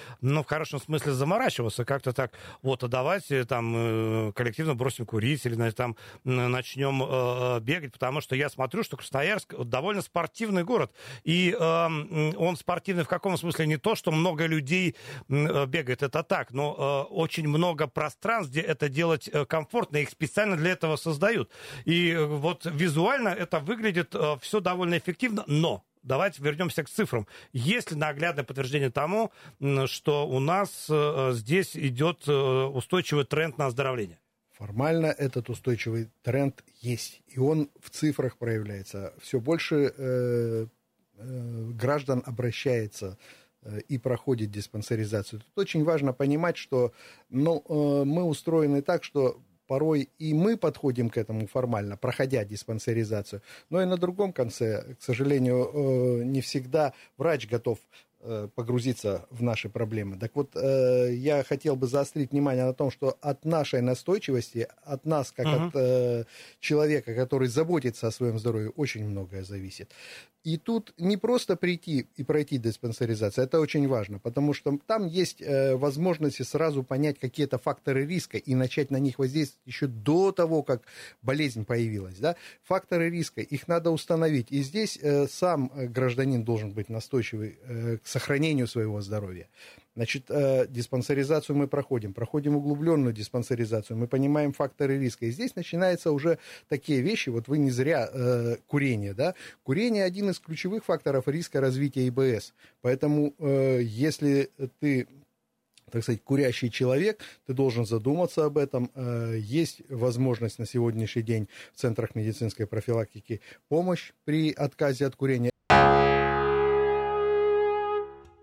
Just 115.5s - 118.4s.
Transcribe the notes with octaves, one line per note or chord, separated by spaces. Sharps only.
C#2 G#4